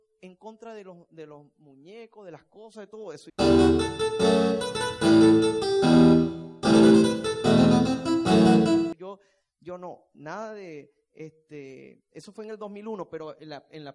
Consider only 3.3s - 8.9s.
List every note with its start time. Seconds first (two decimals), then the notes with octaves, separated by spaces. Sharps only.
3.39 E2 D3 G3 D4
3.59 F#4
3.79 A4
4.00 A4
4.20 F#2 F#3 A3 A4
4.61 B4
4.75 A4
4.81 B4
5.02 A2 E3 G3 B4
5.21 A4
5.42 A4
5.62 G4
5.82 E2 B2 G3
6.63 D2 C3 E3 G3 G4
6.73 A4
6.83 B4
6.94 C5
7.04 B4
7.24 A4
7.44 E2 B2 A3 F#4
7.58 C4
7.71 B3
7.85 C4
8.06 E4
8.25 F#2 E3 A3 F#4
8.46 F#4
8.66 E4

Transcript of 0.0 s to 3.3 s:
en contra de los, de los muñecos, de las cosas, de todo eso.